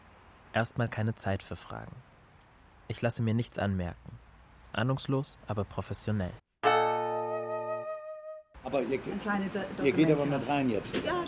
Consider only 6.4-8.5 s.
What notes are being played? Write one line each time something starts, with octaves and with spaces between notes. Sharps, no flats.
A#2 A4 D#5 F#5